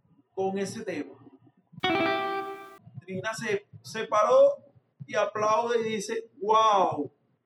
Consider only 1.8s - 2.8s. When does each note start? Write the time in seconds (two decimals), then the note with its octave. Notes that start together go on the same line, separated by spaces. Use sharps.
1.84 F#4
1.90 E4
1.95 G4
2.00 E4
2.06 G4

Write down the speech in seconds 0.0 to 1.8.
con ese tema.